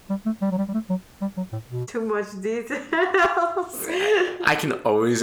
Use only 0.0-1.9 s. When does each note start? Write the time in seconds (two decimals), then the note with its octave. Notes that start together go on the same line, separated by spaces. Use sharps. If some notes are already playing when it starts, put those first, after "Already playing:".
0.10 G3
0.26 A3
0.42 G3
0.51 F#3
0.58 G3
0.68 G3
0.74 A3
0.90 F#3
1.21 G3
1.37 F#3
1.53 A2
1.69 B2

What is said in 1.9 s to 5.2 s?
too much details. I can always